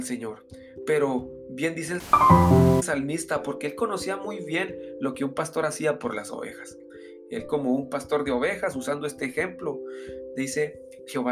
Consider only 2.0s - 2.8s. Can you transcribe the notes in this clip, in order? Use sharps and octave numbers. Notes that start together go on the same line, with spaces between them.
D6
C6
F2 B5
C3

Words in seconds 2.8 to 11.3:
salmista, porque él conocía muy bien lo que un pastor hacía por las ovejas. Él como un pastor de ovejas, usando este ejemplo, dice, Jehová